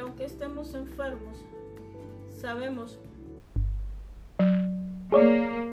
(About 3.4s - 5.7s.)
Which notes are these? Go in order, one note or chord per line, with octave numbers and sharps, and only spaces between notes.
G1
F#3
A#3 G#4 C#5 D5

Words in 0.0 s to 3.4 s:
aunque estemos enfermos, sabemos